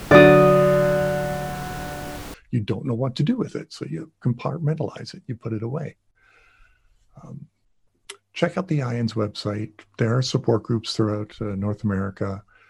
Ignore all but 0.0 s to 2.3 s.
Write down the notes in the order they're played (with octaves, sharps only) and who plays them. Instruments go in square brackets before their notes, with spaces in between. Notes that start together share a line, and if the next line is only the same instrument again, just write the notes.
[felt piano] D3 F#3 [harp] D5 D#6